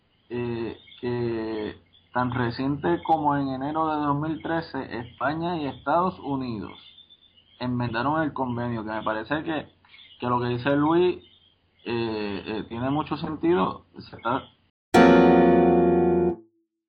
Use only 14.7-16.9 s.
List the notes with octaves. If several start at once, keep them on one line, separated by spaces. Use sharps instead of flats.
E2 F3 F#3 A#3 C4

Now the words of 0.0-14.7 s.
eh, que tan reciente como en enero de 2013, España y Estados Unidos enmendaron el convenio, que me parece que, que lo que dice Luis eh, eh, tiene mucho sentido. Se está-